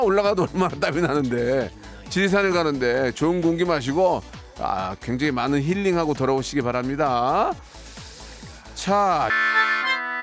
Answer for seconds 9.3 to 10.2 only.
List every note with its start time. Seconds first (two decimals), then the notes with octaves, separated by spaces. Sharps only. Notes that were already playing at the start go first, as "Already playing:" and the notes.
Already playing: A3 D4 F4
9.53 A4 A5
9.83 B3 E4 C5 C6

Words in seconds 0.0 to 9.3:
올라가도 얼마나 땀이 나는데 지리산을 가는데 좋은 공기 마시고 아 굉장히 많은 힐링하고 돌아오시기 바랍니다. 자